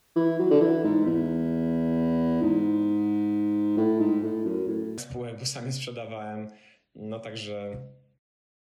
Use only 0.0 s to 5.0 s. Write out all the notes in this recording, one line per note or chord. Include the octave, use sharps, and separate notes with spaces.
E3
F#3
D3
E3
G#2
E2
G#2
A2
G#2
A2
F#2
A2